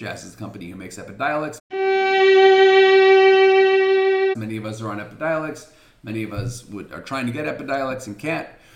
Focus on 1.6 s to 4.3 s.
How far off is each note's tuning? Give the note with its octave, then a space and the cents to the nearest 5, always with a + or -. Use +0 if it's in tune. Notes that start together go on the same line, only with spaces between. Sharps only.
G4 -35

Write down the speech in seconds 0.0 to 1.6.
Jazz is the company who makes Epidiolex.